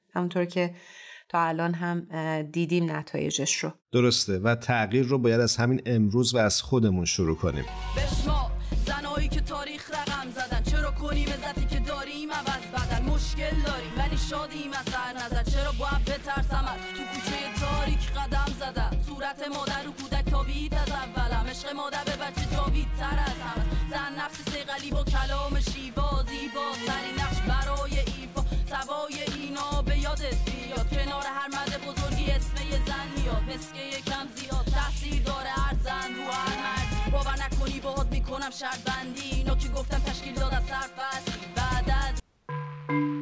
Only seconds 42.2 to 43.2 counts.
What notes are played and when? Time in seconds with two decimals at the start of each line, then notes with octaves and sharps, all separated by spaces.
42.49 D3
42.89 D3 D4